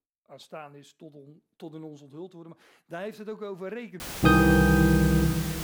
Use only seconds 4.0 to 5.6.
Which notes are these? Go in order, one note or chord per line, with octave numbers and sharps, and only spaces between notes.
C2 D#3 E3 D#6 G6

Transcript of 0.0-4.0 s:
aanstaan is tot, tot in ons onthuld te worden. Maar daar heeft het ook over rekenen.